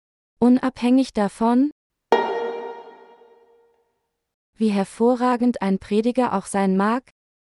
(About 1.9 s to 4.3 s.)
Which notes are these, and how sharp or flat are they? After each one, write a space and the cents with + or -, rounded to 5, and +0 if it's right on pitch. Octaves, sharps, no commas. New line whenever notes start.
A#4 +0